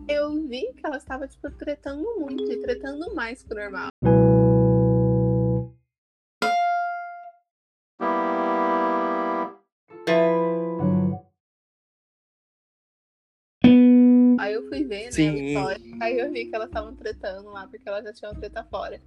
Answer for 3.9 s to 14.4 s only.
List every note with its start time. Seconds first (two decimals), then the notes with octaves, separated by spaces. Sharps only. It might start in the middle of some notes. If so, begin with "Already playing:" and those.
4.02 C#2 B2 F#3 E4 B4 G#5
6.42 F5
8.00 G3 A#3 B3 E4 G4
9.88 F4 A4 C#7
10.07 F3 E4 B4 F5 G#5 B5
10.78 G2 D3 F#3 F#5
13.64 B3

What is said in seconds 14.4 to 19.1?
Aí eu fui ver, né? Sim. a. Aí eu vi que elas estavam tretando lá, porque elas já tinham treta fora.